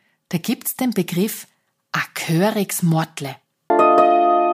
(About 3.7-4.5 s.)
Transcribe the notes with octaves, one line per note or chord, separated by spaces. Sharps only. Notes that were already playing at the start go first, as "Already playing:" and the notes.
Already playing: A3 D4 F4
D#5
D#5